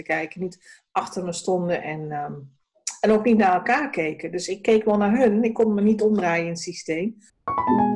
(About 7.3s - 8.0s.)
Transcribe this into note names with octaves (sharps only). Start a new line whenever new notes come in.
C#6
B5
B2 G#3 A5
G#5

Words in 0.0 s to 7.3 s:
kijken. Niet achter me stonden en, ehm, en ook niet naar elkaar keken. Dus ik keek wel naar hun. Ik kon me niet omdraaien in het systeem.